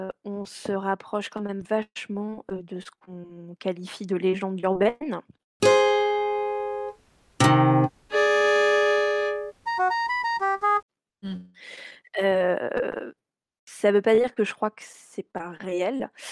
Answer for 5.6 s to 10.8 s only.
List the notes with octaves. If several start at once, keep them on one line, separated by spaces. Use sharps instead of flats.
G#4 C5
C3 D#3
G#4 D5
A#5
F#4
A#5
B5
A#5
G4
G#4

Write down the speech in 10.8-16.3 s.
Mmh. Ça ne veut pas dire que je crois que c'est pas réel.